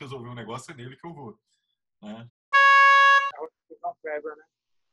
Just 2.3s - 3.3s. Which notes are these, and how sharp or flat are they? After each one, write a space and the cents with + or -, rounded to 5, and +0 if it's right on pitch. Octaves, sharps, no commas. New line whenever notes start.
C#5 +0